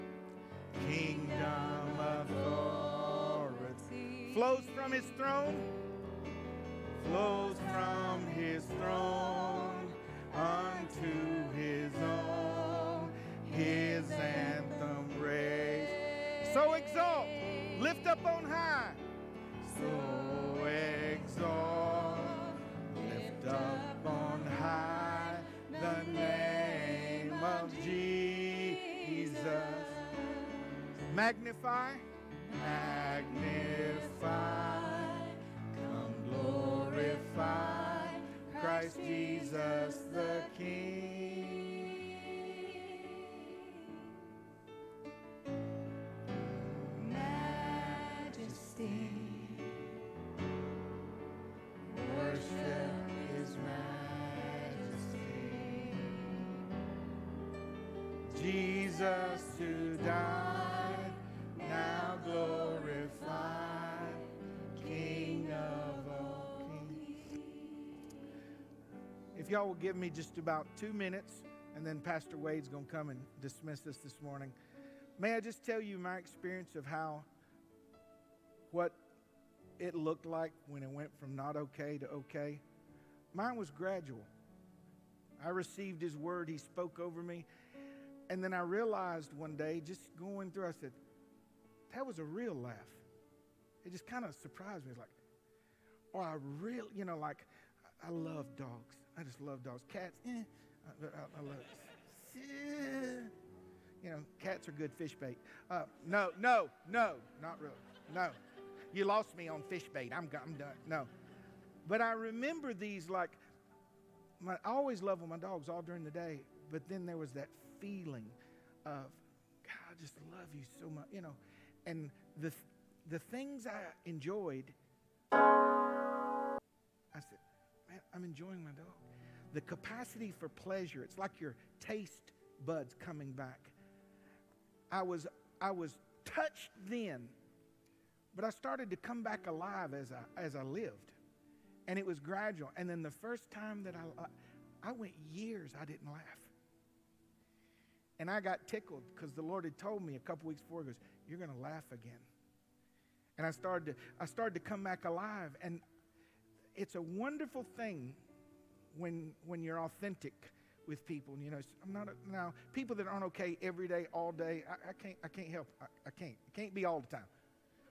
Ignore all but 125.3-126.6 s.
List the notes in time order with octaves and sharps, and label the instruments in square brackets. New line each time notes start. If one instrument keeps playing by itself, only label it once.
[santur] G#3 B3 C#4 C#5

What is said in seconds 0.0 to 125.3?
Kingdom authority flows from his throne, flows from his throne unto his own, his anthem raise. So exalt, lift up on high. So exalt, Magnify. Magnify. Come glorify Christ Jesus the King. Majesty. Worship his majesty. Jesus to die. King of all kings. If y'all will give me just about two minutes, and then Pastor Wade's going to come and dismiss us this morning. May I just tell you my experience of how, what it looked like when it went from not okay to okay? Mine was gradual. I received his word, he spoke over me. And then I realized one day, just going through, I said, that was a real laugh. It just kind of surprised me. It's like, or I really, you know, like, I love dogs. I just love dogs. Cats, eh. I, I, I love eh. You know, cats are good fish bait. Uh, no, no, no, not really. No. You lost me on fish bait. I'm, I'm done. No. But I remember these like, my, I always love my dogs all during the day, but then there was that feeling of, God, I just love you so much, you know. And the, the things I enjoyed,